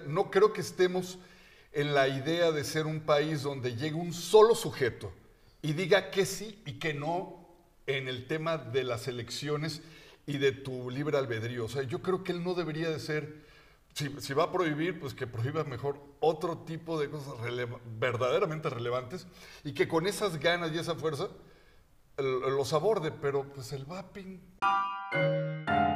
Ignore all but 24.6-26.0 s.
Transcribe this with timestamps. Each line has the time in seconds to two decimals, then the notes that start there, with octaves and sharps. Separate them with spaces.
24.62 G5 B5 D6 F6 D#7
25.12 D#3 C#5 F#6 C7
25.67 F1 G#2 D3 F5 F6 A6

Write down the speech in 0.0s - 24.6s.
No creo que estemos en la idea de ser un país donde llegue un solo sujeto y diga que sí y que no en el tema de las elecciones y de tu libre albedrío. O sea, yo creo que él no debería de ser, si, va a prohibir, pues que prohíba mejor otro tipo de cosas verdaderamente relevantes y que con esas ganas y esa fuerza los aborde, pero pues el vaping